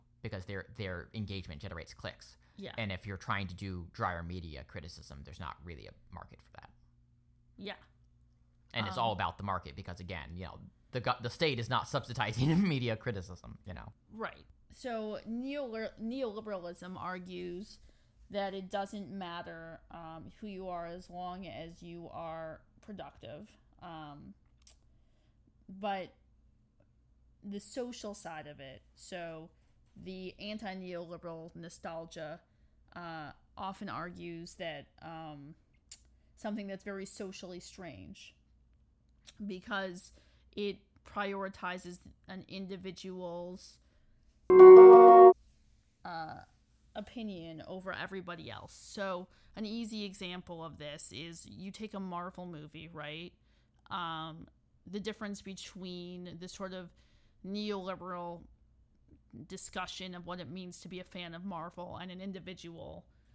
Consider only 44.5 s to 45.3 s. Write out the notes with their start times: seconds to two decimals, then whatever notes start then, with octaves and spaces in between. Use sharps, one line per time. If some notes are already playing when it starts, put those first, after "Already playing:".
Already playing: F#3 C5
44.59 F#4
44.76 A#3
44.93 A#3
45.08 F#4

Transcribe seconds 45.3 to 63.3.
uh, opinion over everybody else. So, an easy example of this is you take a Marvel movie, right? Um, the difference between the sort of neoliberal discussion of what it means to be a fan of Marvel and an individual